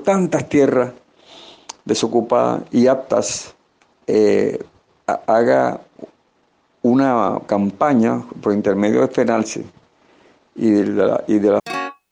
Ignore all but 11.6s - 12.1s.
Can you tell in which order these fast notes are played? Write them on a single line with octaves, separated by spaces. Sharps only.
A#3 F#4 C#4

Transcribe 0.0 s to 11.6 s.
tantas tierras desocupadas y aptas, eh, haga una campaña por intermedio de FENALCE y de,